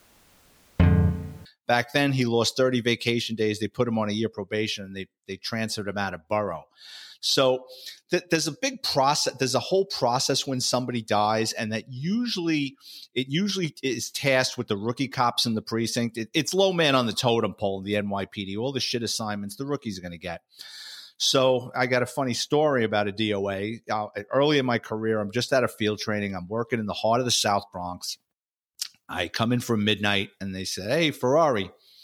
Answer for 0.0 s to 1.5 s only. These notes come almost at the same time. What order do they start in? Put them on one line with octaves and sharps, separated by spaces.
F2 D3 G#2